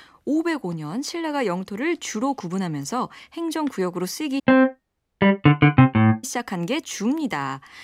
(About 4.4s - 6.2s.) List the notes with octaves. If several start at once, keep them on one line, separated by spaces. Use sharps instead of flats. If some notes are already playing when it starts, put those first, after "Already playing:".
C4
G3
D3
D3
C3
A2